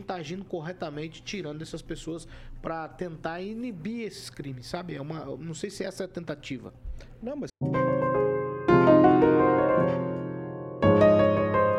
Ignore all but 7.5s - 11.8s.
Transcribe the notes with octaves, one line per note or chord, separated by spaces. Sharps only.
C3 D#3 F#3
C5
C#5
C5
G#4
C3 F3 G#3 F4
D#4
F#4
A#4
C5
C#5
C5
C3 F3 G#3 C#5
G#2 F3 G#3 C#5
D#5
C#5
C#5
C5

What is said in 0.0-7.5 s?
está agindo corretamente, tirando essas pessoas para tentar inibir esses crimes, sabe? É uma, não sei se essa é a tentativa. Não, mas